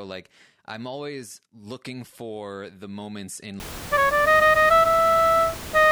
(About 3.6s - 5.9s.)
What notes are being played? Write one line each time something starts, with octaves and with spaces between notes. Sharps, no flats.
D5
C#5
D5
D#5
D#5
D#5
E5
E5
D#5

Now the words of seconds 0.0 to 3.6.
like I'm always looking for the moments in